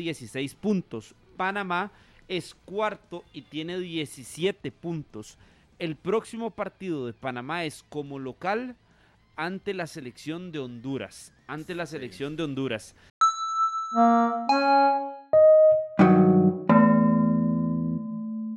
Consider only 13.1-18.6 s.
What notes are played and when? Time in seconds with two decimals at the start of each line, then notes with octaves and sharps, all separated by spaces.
13.21 E6
13.94 A#3
14.49 C#4 G#5
15.33 D#5
15.99 G2 D#3 F#3
16.69 E2 A3